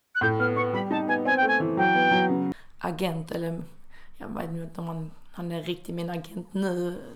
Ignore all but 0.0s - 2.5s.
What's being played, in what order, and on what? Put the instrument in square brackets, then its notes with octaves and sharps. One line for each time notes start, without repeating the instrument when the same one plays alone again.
[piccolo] F#6
[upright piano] A2 [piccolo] G6
[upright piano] B3 [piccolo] F6
[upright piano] B3 [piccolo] C#6
[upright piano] G3 [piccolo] B5
[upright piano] D#4 [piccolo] A5
[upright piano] B3 [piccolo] G#5
[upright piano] C4 [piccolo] G#5
[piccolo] G5
[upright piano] A3 [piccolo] G#5
[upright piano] E3
[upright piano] F#3 [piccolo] G5
[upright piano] B3
F#3
C#3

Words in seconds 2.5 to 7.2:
agent eller jag vet inte om han, han är riktigt min agent nu.